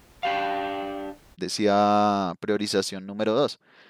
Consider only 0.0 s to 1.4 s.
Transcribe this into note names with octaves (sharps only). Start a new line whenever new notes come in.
D4 G4 F5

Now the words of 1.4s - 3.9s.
decía priorización número dos.